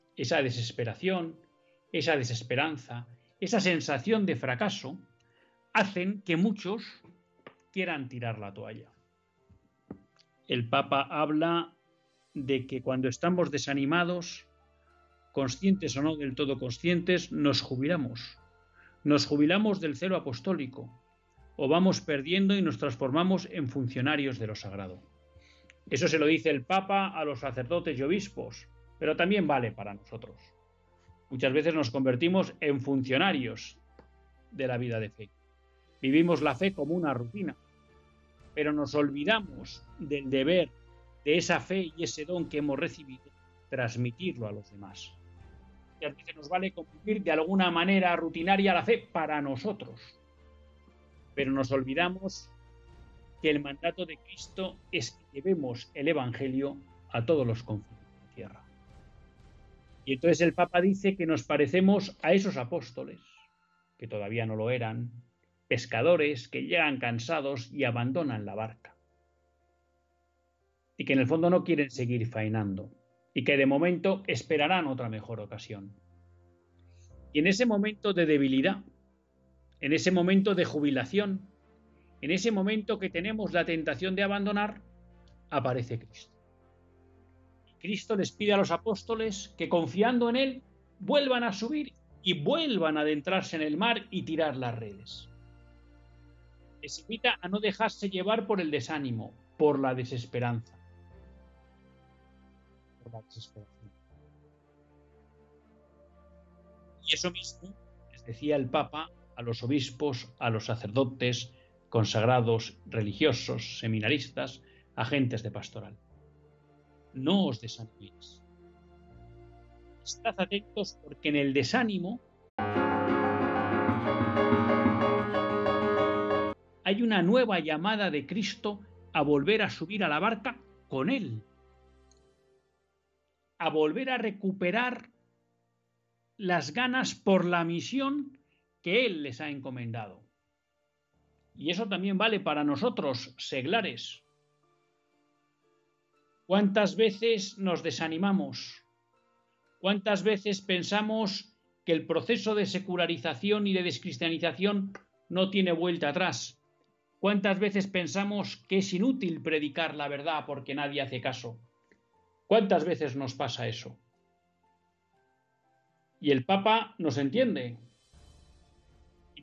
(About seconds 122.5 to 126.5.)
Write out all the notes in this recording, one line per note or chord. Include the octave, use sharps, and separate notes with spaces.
G#2
F3 G#3 C#4 F4
G#2
F3 G#3 C#4 F4
G#2
F3 G#3 C#4 F4
G#2
F3 G#3 C#4 F4
A#2
G#3 D#4 G#4 C#5
A#2
G#3 D#4 G#4 C#5
A#2
G#3 D#4 G#4 C#5
A#2
G#3 D#4 G#4 C#5
G#3
D#4 C#5
G#3
D#4 C#5
G#3
D#4 C#5
G#3
D#4 C#5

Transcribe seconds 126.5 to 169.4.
hay una nueva llamada de Cristo a volver a subir a la barca con Él, a volver a recuperar las ganas por la misión que Él les ha encomendado. Y eso también vale para nosotros, seglares. ¿Cuántas veces nos desanimamos? ¿Cuántas veces pensamos que el proceso de secularización y de descristianización no tiene vuelta atrás? ¿Cuántas veces pensamos que es inútil predicar la verdad porque nadie hace caso? ¿Cuántas veces nos pasa eso? Y el Papa nos entiende y